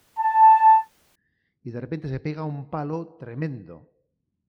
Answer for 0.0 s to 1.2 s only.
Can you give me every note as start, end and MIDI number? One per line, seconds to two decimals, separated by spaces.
0.19 0.80 81